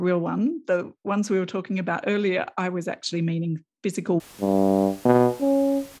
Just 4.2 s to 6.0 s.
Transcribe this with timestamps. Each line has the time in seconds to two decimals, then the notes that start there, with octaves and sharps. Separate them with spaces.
4.41 G2
5.05 B2
5.41 C#4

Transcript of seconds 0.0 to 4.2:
real one. The ones we were talking about earlier, I was actually meaning physical